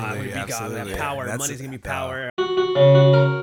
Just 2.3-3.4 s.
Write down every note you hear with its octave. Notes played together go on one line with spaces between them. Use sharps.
F#4
F#4
C#3
F#4
A#4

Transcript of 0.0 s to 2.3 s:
I wanna absolutely, be God. I absolutely. have power. That's- Money's gonna be power.